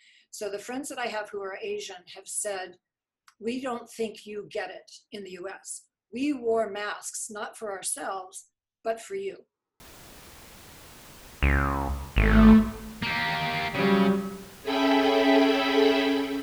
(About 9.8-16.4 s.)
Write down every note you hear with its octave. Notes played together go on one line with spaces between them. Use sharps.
C#2
G#1 A3
A#3 G4
C#3 F#3 G3
C#4 G#4 A4 E5 G5 B5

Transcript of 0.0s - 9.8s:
So the friends that I have who are Asian have said, we don't think you get it in the US. We wore masks not for ourselves, but for you.